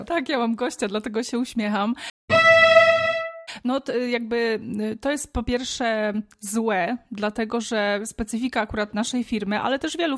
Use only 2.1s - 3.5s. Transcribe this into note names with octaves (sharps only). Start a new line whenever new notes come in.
E5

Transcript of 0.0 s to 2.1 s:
Tak, ja mam gościa, dlatego się uśmiecham.